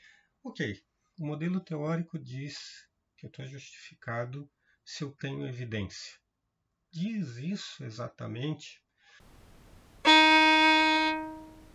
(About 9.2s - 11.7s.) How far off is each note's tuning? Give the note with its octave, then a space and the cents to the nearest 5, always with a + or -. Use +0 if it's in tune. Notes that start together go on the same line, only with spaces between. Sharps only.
D#4 +15